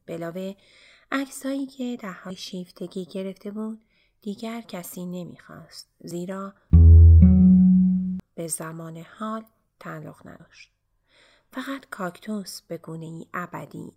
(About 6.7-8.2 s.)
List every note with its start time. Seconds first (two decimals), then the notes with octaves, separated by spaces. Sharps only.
6.73 E2
7.22 F#3